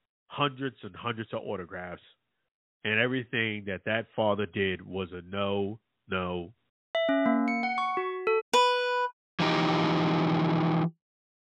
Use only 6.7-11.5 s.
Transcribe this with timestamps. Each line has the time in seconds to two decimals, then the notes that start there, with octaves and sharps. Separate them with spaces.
6.95 E5
7.09 C#4
7.26 A#3
7.48 C#7
7.63 F#5
7.78 C#6
7.97 F#4
8.27 A4
8.53 B4
9.40 E3 F3 D#4 G4